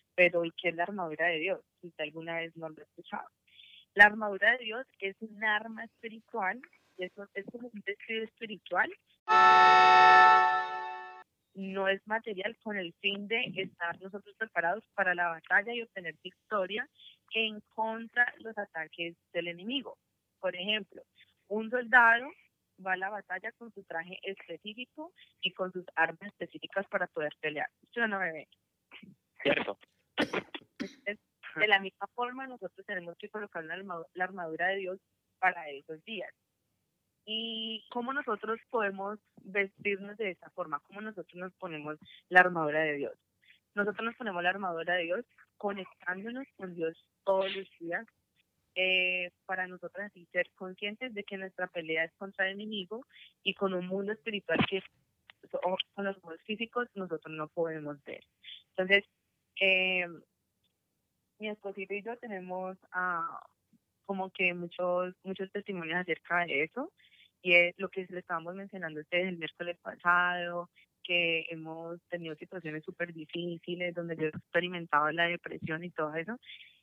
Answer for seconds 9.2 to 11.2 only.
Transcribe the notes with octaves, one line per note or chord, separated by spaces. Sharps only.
F#4 A5 E6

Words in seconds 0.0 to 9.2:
pero ¿y qué es la armadura de Dios? Si alguna vez no lo ha escuchado. La armadura de Dios es un arma espiritual, eso es como un espiritual,